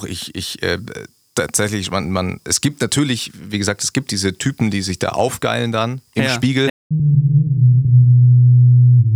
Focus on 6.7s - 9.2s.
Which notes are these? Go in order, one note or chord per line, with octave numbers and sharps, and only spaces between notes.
D#3
D3
C3
D3
D#3
C3
B2
C3
B2
A2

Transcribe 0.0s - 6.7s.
Ich, ich äh, tatsächlich, man, man, es gibt natürlich, wie gesagt, es gibt diese Typen, die sich da aufgeilen dann im Ja, Spiegel.